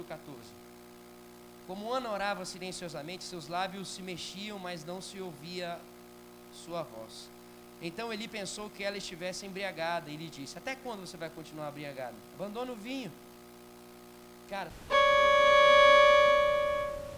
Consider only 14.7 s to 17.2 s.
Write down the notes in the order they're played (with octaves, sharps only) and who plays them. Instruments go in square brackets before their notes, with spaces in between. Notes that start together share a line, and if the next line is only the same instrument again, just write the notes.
[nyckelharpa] C#5 D5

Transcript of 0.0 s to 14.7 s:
14. Como Ana orava silenciosamente, seus lábios se mexiam, mas não se ouvia sua voz. Então ele pensou que ela estivesse embriagada e lhe disse: Até quando você vai continuar embriagada? Abandona o vinho. Cara,